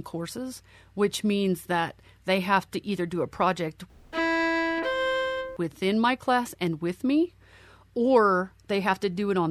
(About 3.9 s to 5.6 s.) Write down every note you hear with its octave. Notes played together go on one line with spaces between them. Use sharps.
E4
C5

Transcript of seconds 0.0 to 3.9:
courses, which means that they have to either do a project